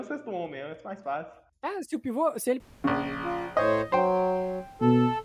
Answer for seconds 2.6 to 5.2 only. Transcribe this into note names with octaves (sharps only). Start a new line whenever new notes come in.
A#1 C#3
F4
A2 C5 C#5 D#5
F#3 C5 G5
B2 A4